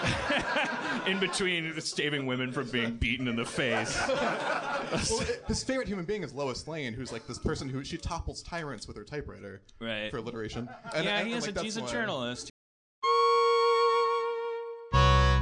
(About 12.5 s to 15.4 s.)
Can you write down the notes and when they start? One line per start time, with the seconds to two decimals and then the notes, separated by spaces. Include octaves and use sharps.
13.04 A#4 C#6
14.93 C2 F#3 B4 C#5